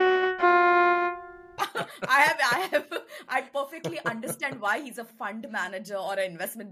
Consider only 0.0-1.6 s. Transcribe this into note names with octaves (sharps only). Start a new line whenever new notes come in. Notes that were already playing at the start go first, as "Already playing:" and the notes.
Already playing: F#4
F4